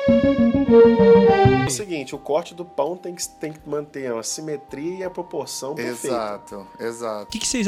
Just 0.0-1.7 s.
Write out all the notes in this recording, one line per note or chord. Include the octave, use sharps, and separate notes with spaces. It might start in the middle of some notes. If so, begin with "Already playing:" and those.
Already playing: C#5
A#3
C#4
A#3
C#4
A#3 A#4
A#3
G3 A#4
G3
G#3 G4
C3